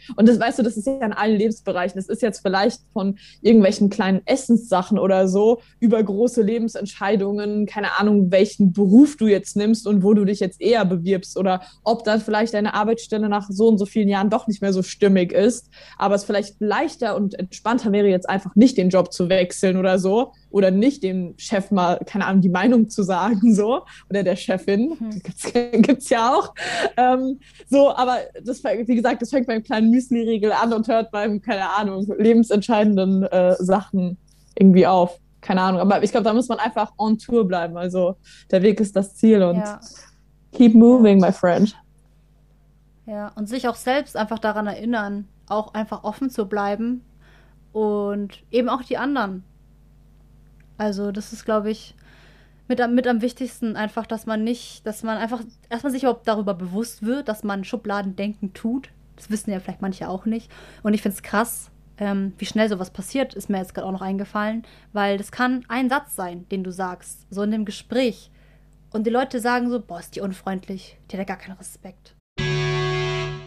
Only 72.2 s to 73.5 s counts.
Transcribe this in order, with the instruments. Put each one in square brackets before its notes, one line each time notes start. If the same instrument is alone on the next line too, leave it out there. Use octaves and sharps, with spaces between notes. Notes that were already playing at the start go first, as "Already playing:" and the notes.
[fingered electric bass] G#1 D3 A3 [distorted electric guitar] E4 C#5 [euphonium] F#4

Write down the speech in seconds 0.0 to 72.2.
und das weißt du, das ist ja in allen Lebensbereichen. Das ist jetzt vielleicht von irgendwelchen kleinen Essenssachen oder so über große Lebensentscheidungen, keine Ahnung, welchen Beruf du jetzt nimmst und wo du dich jetzt eher bewirbst oder ob dann vielleicht deine Arbeitsstelle nach so und so vielen Jahren doch nicht mehr so stimmig ist, aber es vielleicht leichter und entspannter wäre jetzt einfach nicht den Job zu wechseln oder so oder nicht, dem Chef mal, keine Ahnung, die Meinung zu sagen, so, oder der Chefin, mhm. gibt's, ja auch. Ähm, so, aber das, wie gesagt, das fängt beim kleinen Müsli-Riegel an und hört beim, keine Ahnung, lebensentscheidenden äh, Sachen irgendwie auf. Keine Ahnung, aber ich glaube, da muss man einfach on Tour bleiben. Also der Weg ist das Ziel und ja. keep moving, my friend. Ja, und sich auch selbst einfach daran erinnern, auch einfach offen zu bleiben und eben auch die anderen. Also, das ist, glaube ich, mit, mit am wichtigsten einfach, dass man nicht, dass man einfach erstmal sich überhaupt darüber bewusst wird, dass man Schubladendenken tut. Das wissen ja vielleicht manche auch nicht. Und ich finde es krass, ähm, wie schnell sowas passiert, ist mir jetzt gerade auch noch eingefallen, weil das kann ein Satz sein, den du sagst, so in dem Gespräch. Und die Leute sagen so, boah, ist die unfreundlich, die hat ja gar keinen Respekt.